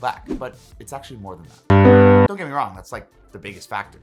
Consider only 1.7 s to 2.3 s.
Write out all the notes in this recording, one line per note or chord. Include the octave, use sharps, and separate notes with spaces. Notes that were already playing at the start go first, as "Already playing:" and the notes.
Already playing: G2
B3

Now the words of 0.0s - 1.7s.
back. But it's actually more than that.